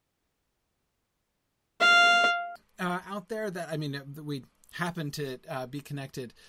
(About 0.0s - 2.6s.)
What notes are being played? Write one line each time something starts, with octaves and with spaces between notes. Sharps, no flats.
F5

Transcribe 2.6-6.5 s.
uh, out there that I mean we happen to uh, be connected